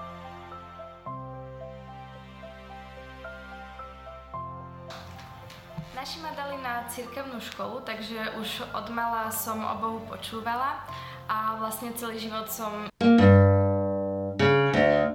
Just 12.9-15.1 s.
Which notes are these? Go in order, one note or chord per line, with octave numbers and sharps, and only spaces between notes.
A#3
G2
C#3
D2